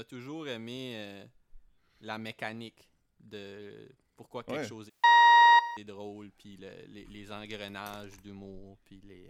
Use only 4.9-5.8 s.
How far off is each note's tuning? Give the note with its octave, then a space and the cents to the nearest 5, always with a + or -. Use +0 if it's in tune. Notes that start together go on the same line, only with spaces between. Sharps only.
A#5 +20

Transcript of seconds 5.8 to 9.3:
est drôle, puis le- les, les engrenages d'humour, puis les...